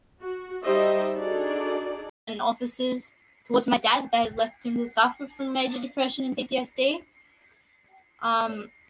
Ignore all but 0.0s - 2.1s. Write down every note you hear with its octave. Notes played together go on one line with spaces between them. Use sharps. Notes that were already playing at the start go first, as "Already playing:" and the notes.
F#4
G3 D#4 G4 C5 D#5 E5
D4 D#4 F#4 G#4 A4 D5